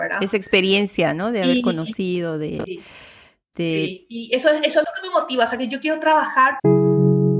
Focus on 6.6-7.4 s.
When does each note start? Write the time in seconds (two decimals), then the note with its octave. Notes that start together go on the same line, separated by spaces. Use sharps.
6.64 C#3 F#3 E4 G#4
6.97 C#3 F#3